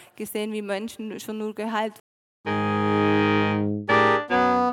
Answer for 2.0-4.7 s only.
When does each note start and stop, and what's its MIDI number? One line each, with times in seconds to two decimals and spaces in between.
2.46 3.82 44
2.46 3.69 51
2.46 3.52 68
3.89 4.14 45
3.89 4.24 62
3.89 4.15 67
3.89 4.15 68
3.89 4.15 70
4.30 4.63 42
4.30 4.57 54
4.30 4.69 59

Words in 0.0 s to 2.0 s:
gesehen, wie Menschen schon nur geheilt